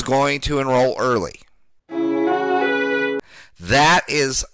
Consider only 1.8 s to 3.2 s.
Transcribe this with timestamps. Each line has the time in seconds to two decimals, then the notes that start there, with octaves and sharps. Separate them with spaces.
1.91 C#3 E4
2.04 C#3
2.15 C#3
2.26 E3 F#4
2.39 A3
2.50 E3
2.62 B4